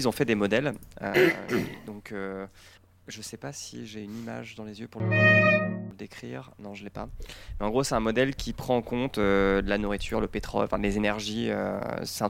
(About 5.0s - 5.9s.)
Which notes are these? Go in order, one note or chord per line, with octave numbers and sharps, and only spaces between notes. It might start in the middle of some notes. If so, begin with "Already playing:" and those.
Already playing: A2 F#3
D#5